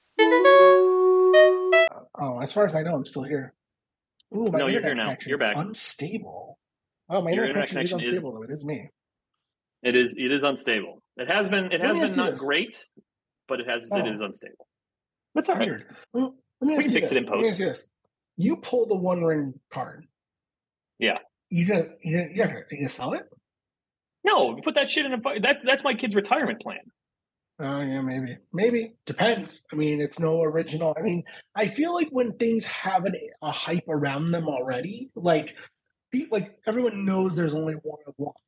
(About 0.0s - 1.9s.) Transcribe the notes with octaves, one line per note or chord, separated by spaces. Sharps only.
E4 A4
B4
F#4
C#5
F#4
D#5
E5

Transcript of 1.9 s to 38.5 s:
Oh, as far as I know, I'm still here. Ooh, my No, you're here now. You're back. Unstable. Oh, my internet, internet connection, is is- unstable. though. It is me. It is it is unstable. It has been it Let has been not this. great, but it has Oh. it is unstable. That's all right. Weird. Well, let me We ask can you fix it this. in Let me post. ask you this. You pull the One Ring card. Yeah. You gonna you you're gonna, you gonna sell it? No, you put that shit in a. fu- That's that's my kid's retirement plan. Oh yeah, maybe. Maybe. Depends. I mean, it's no original. I mean, I feel like when things have an, a hype around them already, like like everyone knows there's only one of one.